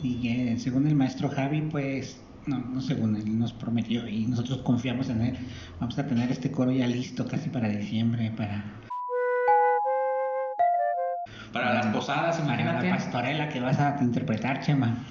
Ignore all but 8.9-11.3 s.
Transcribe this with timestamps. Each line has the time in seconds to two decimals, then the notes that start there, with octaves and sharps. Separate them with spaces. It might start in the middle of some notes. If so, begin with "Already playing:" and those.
Already playing: B5
9.10 B4
9.48 G#5
9.85 C5
10.59 E5 F5
10.72 E5
10.78 D5
10.96 C5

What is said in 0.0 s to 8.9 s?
y que según el maestro Javi, pues, no, no según él nos prometió y nosotros confiamos en él, vamos a tener este coro ya listo casi para diciembre, para...